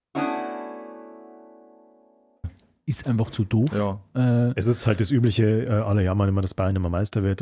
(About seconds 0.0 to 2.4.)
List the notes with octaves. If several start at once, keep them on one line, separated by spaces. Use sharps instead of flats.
A3 B3 C#4 D4 E4 F#4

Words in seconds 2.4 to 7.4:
Ein, ist einfach zu doof. Ja. Äh, es ist halt das übliche, äh, alle jammern immer, dass Bayern immer Meister wird,